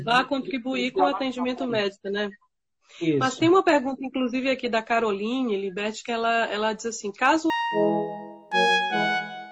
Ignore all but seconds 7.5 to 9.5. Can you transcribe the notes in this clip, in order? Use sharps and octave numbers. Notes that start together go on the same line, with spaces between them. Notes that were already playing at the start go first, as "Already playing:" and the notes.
Already playing: A#5
E3 G#3
F#3 A#3 G#5
E3 G#3 F#5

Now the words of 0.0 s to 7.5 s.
vá não, contribuir com o atendimento médico, né? Isso. Mas tem uma pergunta, inclusive, aqui da Caroline Liberti, que ela, ela diz assim: caso